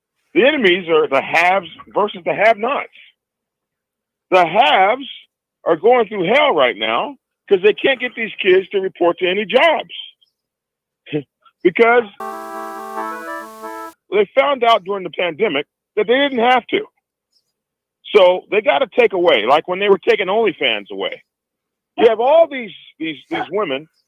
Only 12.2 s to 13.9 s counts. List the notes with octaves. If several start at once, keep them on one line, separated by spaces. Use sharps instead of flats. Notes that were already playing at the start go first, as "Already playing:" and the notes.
Already playing: A3 G4
E4
A3
A3
E4 A4
B4
E4
D5
A3
E4 A4